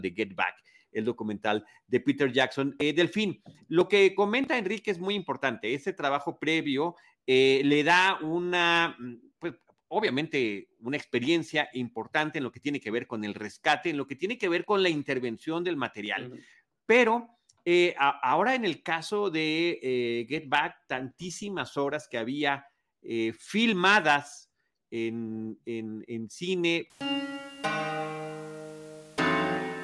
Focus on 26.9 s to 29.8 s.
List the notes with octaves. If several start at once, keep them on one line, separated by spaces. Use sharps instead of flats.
C#4
D#3 G#3 G5
F2 E3 F#3 C4 D#4 A4